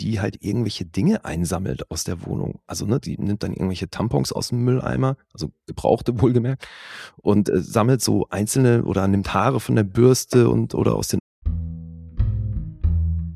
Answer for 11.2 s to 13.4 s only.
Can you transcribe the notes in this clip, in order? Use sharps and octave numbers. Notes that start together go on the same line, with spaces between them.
E2
B1 G#2
D#3
E2 D#3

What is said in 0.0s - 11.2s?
die halt irgendwelche Dinge einsammelt aus der Wohnung. Also, ne, die nimmt dann irgendwelche Tampons aus dem Mülleimer, also gebrauchte wohlgemerkt, und äh, sammelt so einzelne oder nimmt Haare von der Bürste und oder aus den